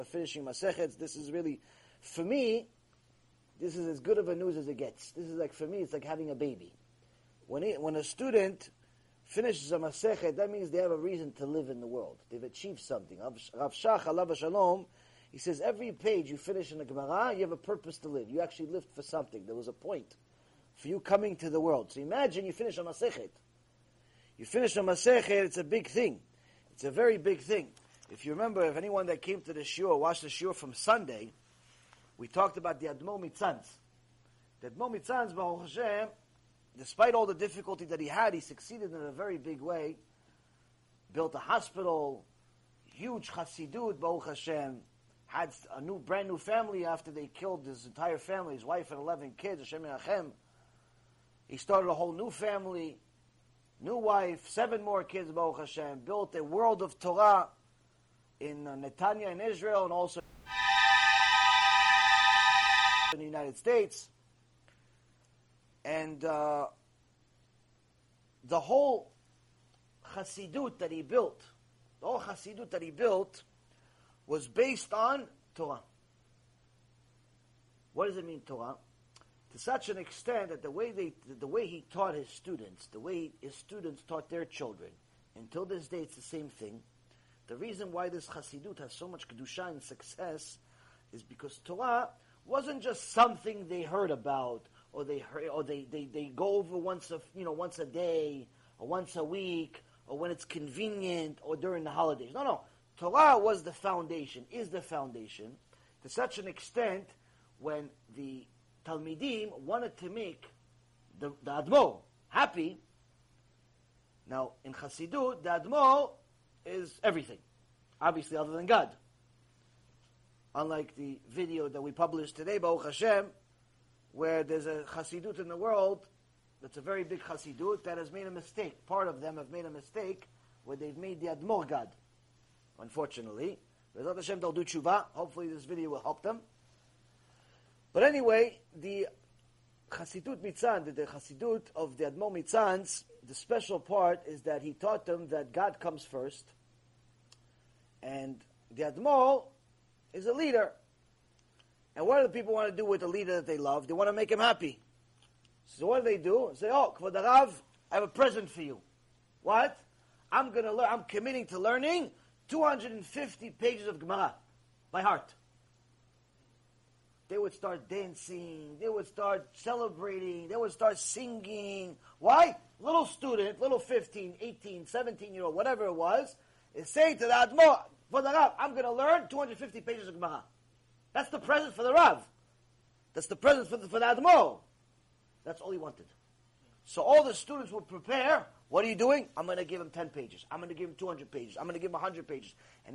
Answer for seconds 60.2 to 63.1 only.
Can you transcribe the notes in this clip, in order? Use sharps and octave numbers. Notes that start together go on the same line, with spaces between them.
G5 A5 B5 D#6 A6 A#6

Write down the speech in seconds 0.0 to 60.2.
are finishing Masechets. This is really, for me, this is as good of a news as it gets. This is like, for me, it's like having a baby. When, he, when a student finishes a Masechet, that means they have a reason to live in the world. They've achieved something. Rav Shach, Alav Shalom, he says every page you finish in the Gemara, you have a purpose to live. You actually lived for something. There was a point for you coming to the world. So imagine you finish a Masechet. You finish a Masechet, it's a big thing. It's a very big thing. If you remember, if anyone that came to the Shiur, watched the Shiur from Sunday, we talked about the Admo Mitzans. The Admo Mitzans, Baruch Hashem, despite all the difficulty that he had, he succeeded in a very big way. Built a hospital, huge Hasidut, Baruch Hashem, had a new, brand new family after they killed his entire family, his wife and 11 kids, Hashem Yachem. He started a whole new family, new wife, seven more kids, Baruch Hashem, built a world of Torah in uh, Netanya in Israel and also